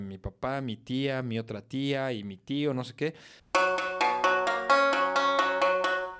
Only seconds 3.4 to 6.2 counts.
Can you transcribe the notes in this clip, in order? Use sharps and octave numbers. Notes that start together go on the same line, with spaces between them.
F#3
F#3
B2
F#3
A#3
C#4
F#3
C#4
F#3
F#3
F#3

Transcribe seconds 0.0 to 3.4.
mi papá, mi tía, mi otra tía y mi tío, no sé qué.